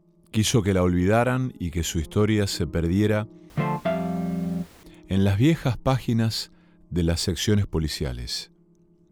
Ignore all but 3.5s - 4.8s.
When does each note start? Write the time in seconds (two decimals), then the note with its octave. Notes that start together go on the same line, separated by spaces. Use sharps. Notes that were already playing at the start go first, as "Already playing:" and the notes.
3.57 D3 F3 A3 C5
3.85 F2 G3 E5 F5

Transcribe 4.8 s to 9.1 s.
en las viejas páginas de las secciones policiales.